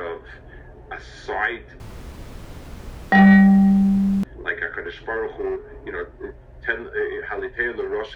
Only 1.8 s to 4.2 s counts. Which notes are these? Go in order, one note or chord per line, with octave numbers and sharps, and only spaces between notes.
G3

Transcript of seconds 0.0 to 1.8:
of a sight